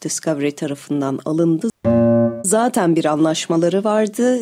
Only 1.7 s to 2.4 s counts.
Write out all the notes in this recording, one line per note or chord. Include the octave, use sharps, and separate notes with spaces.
A#2